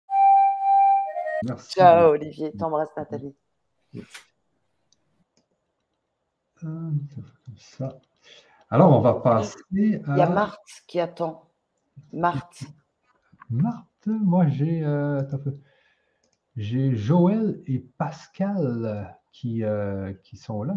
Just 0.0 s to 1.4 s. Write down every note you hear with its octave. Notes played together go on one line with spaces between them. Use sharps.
G5
G5
D#5
F5
D#5